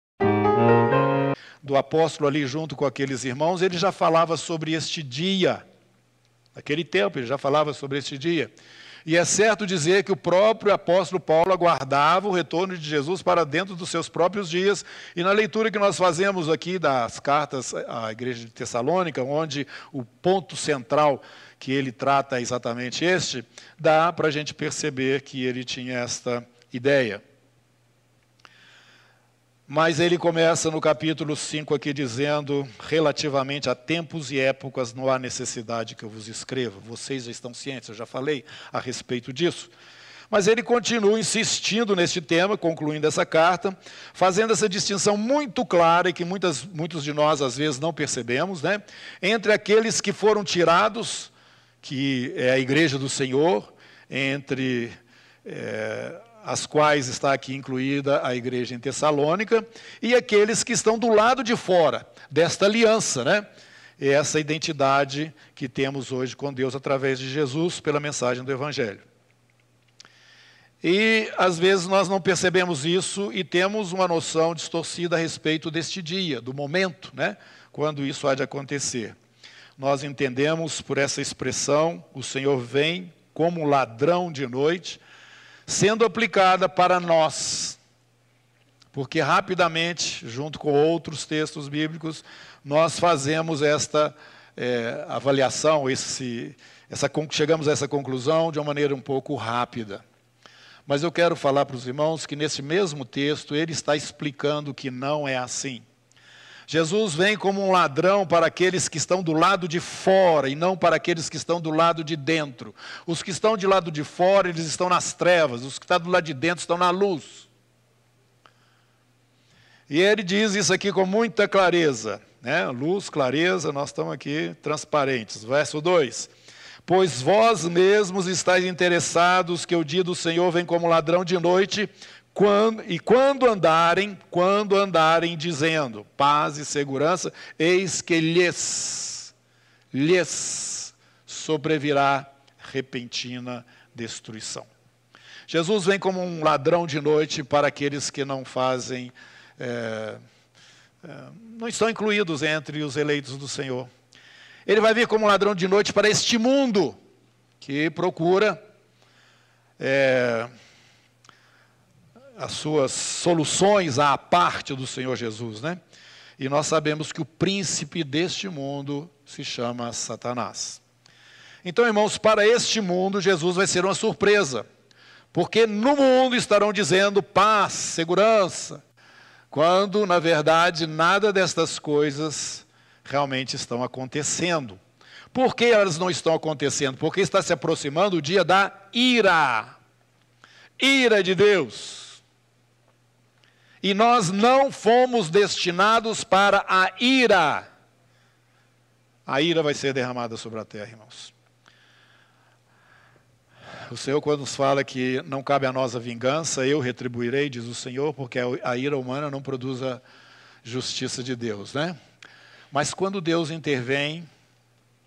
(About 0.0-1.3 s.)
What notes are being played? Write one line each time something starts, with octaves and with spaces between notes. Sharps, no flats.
G#2 G4
G#4
A#2
A#4
C#3 C5